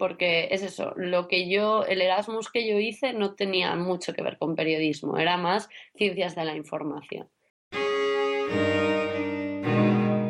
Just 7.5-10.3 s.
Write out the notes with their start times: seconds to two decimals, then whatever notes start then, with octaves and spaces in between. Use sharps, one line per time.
7.73 C#4 G#4
8.47 G2 D#4 A#4
9.10 D4
9.62 B2 D#3 G#3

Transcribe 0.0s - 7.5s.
Porque es eso, lo que yo, el Erasmus que yo hice no tenía mucho que ver con periodismo, era más ciencias de la información.